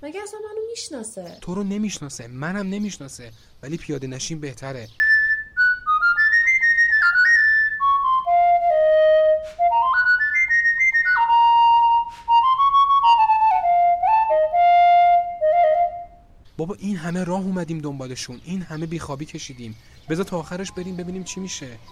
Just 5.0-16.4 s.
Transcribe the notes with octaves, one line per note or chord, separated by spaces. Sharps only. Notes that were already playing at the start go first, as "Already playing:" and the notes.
Already playing: A6
F#6
D#6
F6
A6
A#6
C7
A#6
A#6
A6
F6
F#6
A#6
A6
C#6
C6
F5
F5
D#5
F5
A#5
C6
F#6
F#6
A6
C7
A#6
A#6
C7
A#6
F#6
A#5
A#5
A#5
C6
C#6
C#6
C#6
A#5
A5
A5
A5
F#5
F5
F#5
A5
D#5
F5
D#5
F5
D#5
F5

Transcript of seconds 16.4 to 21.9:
بابا این همه راه اومدیم دنبالشون. این همه بیخوابی کشیدیم. بذار تا آخرش بریم ببینیم چی میشه.